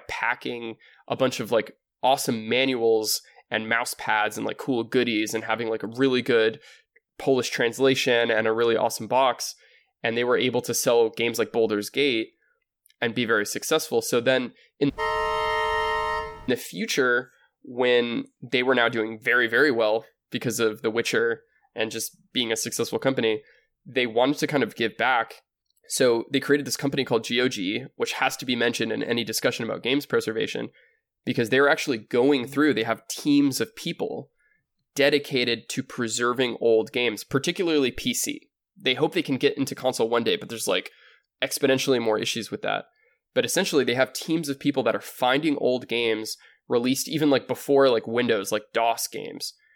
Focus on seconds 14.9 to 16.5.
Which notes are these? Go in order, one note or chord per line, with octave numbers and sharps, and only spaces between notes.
A4 D#5 A#5 C6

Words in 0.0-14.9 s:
packing a bunch of like awesome manuals and mouse pads and like cool goodies and having like a really good Polish translation and a really awesome box. And they were able to sell games like Baldur's Gate and be very successful. So then in